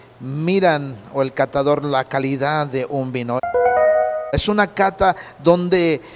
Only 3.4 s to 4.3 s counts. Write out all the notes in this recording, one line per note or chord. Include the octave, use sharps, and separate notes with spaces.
F5
B4
F#5
D#5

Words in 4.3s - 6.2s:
Es una cata donde